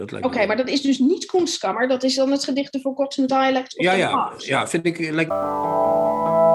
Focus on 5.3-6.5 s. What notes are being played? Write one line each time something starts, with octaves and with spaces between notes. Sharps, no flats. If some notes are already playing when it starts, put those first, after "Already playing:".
Already playing: G2 D5 E5 G5
D3 B4
E3 G5
A2
E3
E3 E5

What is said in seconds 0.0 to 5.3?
Oké, okay, maar dat is dus niet Kunstkammer. Dat is dan het gedicht de Forgotten Dialect of ja, ja, ja, vind ik, lijkt